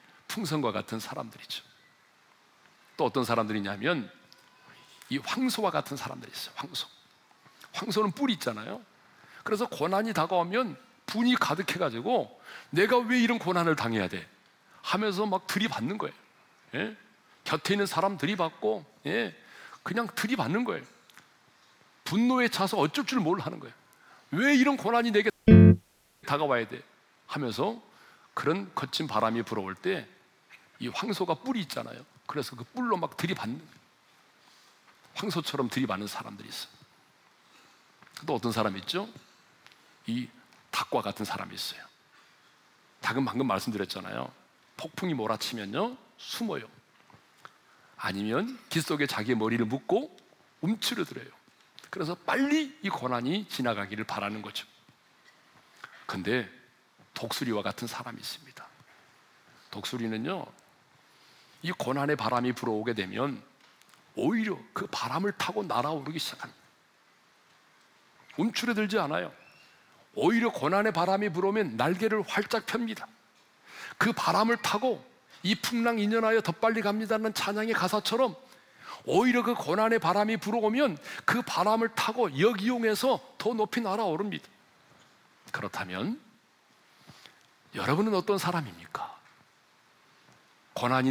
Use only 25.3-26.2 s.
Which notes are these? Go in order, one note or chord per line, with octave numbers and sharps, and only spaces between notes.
G2 F3 A3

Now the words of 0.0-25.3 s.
풍선과 같은 사람들이죠. 또 어떤 사람들이냐면 이 황소와 같은 사람들이 있어요. 황소. 황소는 뿔이 있잖아요. 그래서 고난이 다가오면 분이 가득해가지고 내가 왜 이런 고난을 당해야 돼? 하면서 막 들이받는 거예요. 예? 곁에 있는 사람 들이받고, 예? 그냥 들이받는 거예요. 분노에 차서 어쩔 줄 모르는 거예요. 왜 이런 고난이 내게